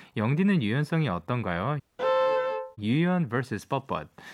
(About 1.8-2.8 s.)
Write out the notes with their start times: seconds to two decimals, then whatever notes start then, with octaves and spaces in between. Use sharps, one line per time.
1.99 A4 C5